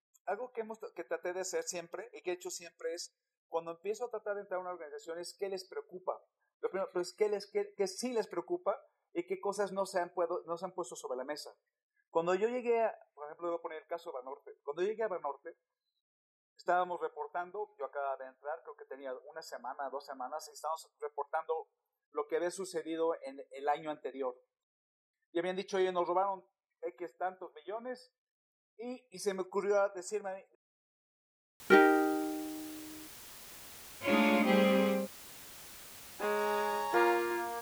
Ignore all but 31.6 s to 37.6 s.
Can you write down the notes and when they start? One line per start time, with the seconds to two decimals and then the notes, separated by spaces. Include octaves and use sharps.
31.70 D#4 G4 A#4
34.05 G#3 A3 D4 D#4 F4 C#5
34.46 G3 C4 G4 G#4
36.21 G#3 C#5 G#5 A#5
36.94 A#3 F4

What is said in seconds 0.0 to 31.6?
algo que, hemos, que traté de hacer siempre y que he hecho siempre es, cuando empiezo a tratar de entrar a una organización, es qué les preocupa. Lo primero, pues, ¿qué, les, qué, qué sí les preocupa y qué cosas no se han, no se han puesto sobre la mesa. Cuando yo llegué, a, por ejemplo, voy a poner el caso de Banorte. Cuando llegué a Banorte, estábamos reportando, yo acababa de entrar, creo que tenía una semana, dos semanas, y estábamos reportando lo que había sucedido en el año anterior. Y habían dicho, oye, nos robaron X tantos millones, y, y se me ocurrió decirme,